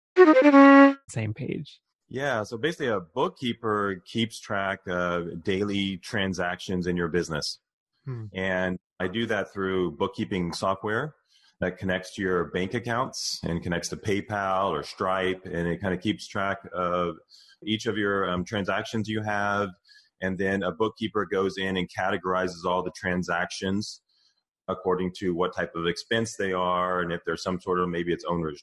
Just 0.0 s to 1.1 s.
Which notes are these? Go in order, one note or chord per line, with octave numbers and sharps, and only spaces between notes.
F#4
D#4
C5
D4
C#4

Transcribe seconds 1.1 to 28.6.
same page. Yeah, so basically, a bookkeeper keeps track of daily transactions in your business. Hmm. And I do that through bookkeeping software that connects to your bank accounts and connects to PayPal or Stripe, and it kind of keeps track of each of your um, transactions you have. And then a bookkeeper goes in and categorizes all the transactions according to what type of expense they are. And if there's some sort of maybe it's owner's